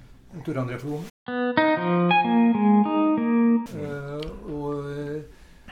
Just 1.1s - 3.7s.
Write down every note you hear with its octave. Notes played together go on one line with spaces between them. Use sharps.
B3
D#4
F3
G#5
A#3
G#3
D#4
A#3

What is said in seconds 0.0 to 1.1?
Tore André Flo.